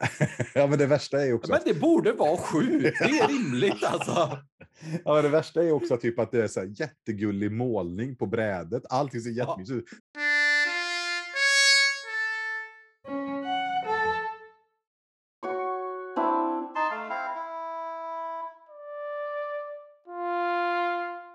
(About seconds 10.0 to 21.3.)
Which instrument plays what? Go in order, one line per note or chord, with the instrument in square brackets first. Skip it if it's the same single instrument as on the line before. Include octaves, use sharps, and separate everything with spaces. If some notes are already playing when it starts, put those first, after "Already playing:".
[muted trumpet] D4
F4
C#5
A4
[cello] C#4
F#5
A4
[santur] F#4 C#5 C#6
C4 D4 E4
[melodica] D#4 A5 C6
A3 F5
C4 E4 F5
E4
[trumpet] D5
F4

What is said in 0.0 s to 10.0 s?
ja, men det värsta är ju också... Men det borde vara sju. Det är rimligt alltså. Ja, men det värsta är också typ att det är så här jättegullig målning på brädet. Allting ser jättemysigt ut.